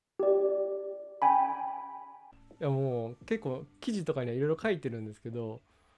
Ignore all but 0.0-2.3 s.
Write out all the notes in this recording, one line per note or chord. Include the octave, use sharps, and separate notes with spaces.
G4 D5
G5 G#5 B5